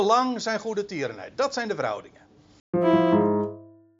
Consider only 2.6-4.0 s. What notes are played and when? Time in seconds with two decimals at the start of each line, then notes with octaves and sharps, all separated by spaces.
2.74 F3
2.83 E4
2.93 F3
3.12 G#2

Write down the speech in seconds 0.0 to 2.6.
lang zijn goede tierenheid. Dat zijn de verhoudingen.